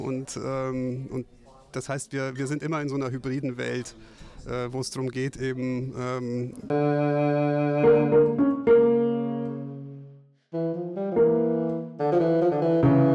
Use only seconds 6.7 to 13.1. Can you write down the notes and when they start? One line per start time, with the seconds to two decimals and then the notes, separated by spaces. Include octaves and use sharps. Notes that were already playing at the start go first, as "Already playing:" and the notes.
Already playing: D3
7.83 A#3
8.12 A#3
8.38 C#4
8.67 C#3 A#3
10.53 E3
10.75 F3
10.96 G3
11.12 F3
11.16 E3 A#3
12.00 D3
12.12 F3
12.20 E3
12.41 F3
12.51 D3
12.62 E3
12.83 C#3 E3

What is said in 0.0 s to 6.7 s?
Und, ähm, und das heißt, wir, wir sind immer in so einer hybriden Welt, äh, wo es darum geht, eben ähm,